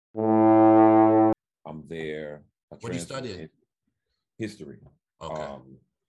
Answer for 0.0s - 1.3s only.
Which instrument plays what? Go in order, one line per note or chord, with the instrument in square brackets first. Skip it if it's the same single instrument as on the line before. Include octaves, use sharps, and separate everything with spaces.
[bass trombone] A2